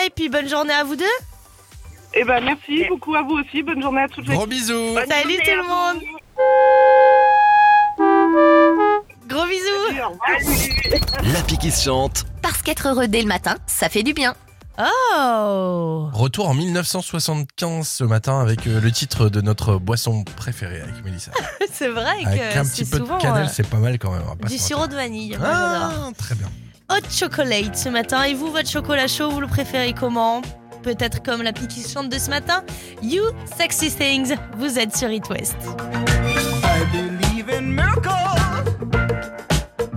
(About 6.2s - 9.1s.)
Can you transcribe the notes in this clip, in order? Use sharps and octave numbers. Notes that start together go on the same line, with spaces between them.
C5 G#5
E4 G4
D5
G#4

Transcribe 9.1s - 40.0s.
Gros bisous. L'appli qui se chante. Parce qu'être heureux dès le matin, ça fait du bien. Oh. Retour en 1975 ce matin avec euh, le titre de notre boisson préférée avec Mélissa. C'est vrai que Avec un c'est petit peu souvent de cannelle, euh, c'est pas mal quand même. on va pas du se sirop de vanille. Moi, j'adore. Ah, très bien. Hot chocolate ce matin. Et vous, votre chocolat chaud, vous le préférez comment? Peut-être comme la pique qui chante de ce matin You Sexy Things. Vous êtes sur It West.